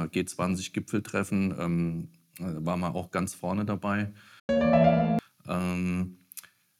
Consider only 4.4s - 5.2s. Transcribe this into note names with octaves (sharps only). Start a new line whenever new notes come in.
A#3 C#5
E3 D5
E5
E3 F5
A3